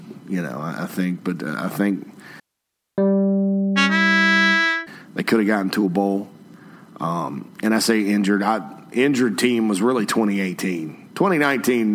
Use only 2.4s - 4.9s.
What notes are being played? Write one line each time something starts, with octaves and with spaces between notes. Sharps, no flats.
G3
C#4
E4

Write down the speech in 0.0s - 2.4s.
you know, I, think, but uh, I think